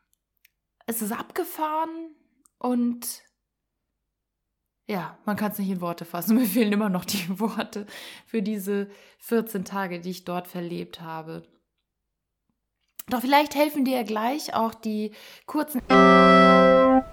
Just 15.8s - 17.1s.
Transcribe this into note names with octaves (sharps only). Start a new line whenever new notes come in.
F#3 C4 G4 E5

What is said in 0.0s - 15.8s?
Es ist abgefahren und ja, man kann es nicht in Worte fassen. Mir fehlen immer noch die Worte für diese 14 Tage, die ich dort verlebt habe. Doch vielleicht helfen dir gleich auch die kurzen